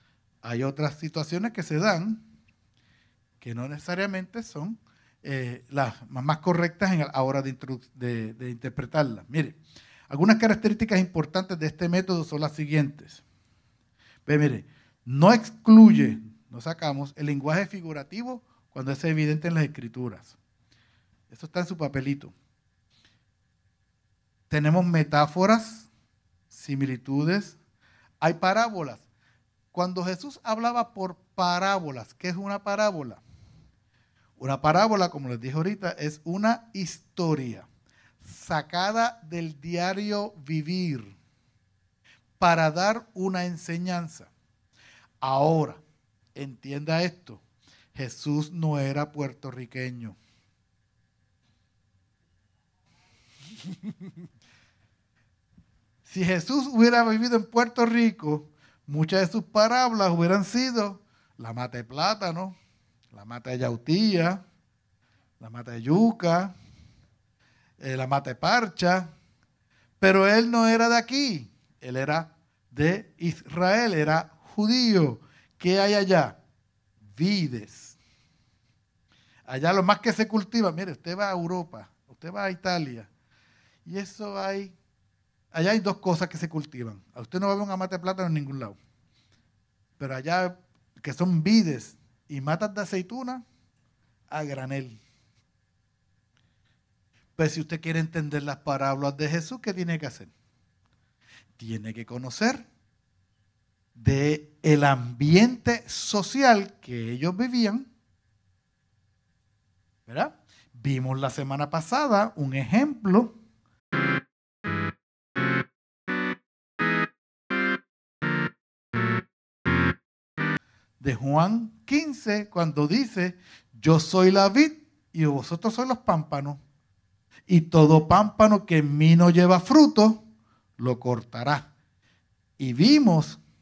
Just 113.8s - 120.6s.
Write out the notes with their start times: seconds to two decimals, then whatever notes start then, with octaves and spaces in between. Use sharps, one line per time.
113.93 C#3 E3 G3 C4 F4
114.64 G2 E3 G#3
115.36 C3 F3 A3 C#4 F#4
116.08 F#3 B3 D4
116.79 E3 G#3 B3 D#4 G#4
117.50 G3 C4 F4
118.22 D3 F3 A#3
118.93 A#2 F#3 A3
119.66 F2 C3 F3 A#3 C#4
120.38 D#3 G3 B3 D4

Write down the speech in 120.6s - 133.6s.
de Juan 15 cuando dice, yo soy la vid y vosotros sois los pámpanos y todo pámpano que en mí no lleva fruto, lo cortará. Y vimos